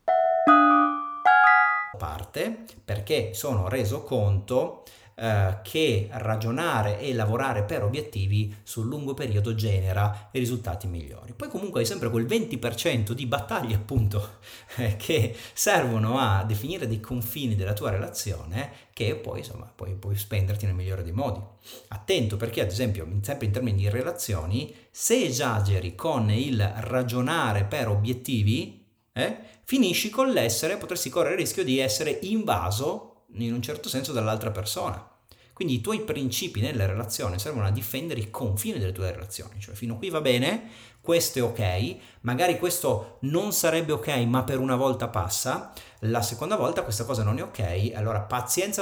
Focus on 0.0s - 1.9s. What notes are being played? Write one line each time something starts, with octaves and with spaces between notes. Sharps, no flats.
E5 F#5
D4 F5 D#6 F#6
D6
F#5 G#5 F6 G#6
D#6 B6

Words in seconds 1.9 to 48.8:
parte perché sono reso conto eh, che ragionare e lavorare per obiettivi sul lungo periodo genera risultati migliori. Poi comunque hai sempre quel 20% di battaglie appunto eh, che servono a definire dei confini della tua relazione che poi insomma puoi, puoi spenderti nel migliore dei modi. Attento perché ad esempio sempre in termini di relazioni se esageri con il ragionare per obiettivi eh, finisci con l'essere, potresti correre il rischio di essere invaso in un certo senso dall'altra persona. Quindi i tuoi principi nelle relazioni servono a difendere i confini delle tue relazioni, cioè fino qui va bene, questo è ok, magari questo non sarebbe ok ma per una volta passa, la seconda volta questa cosa non è ok, allora pazienza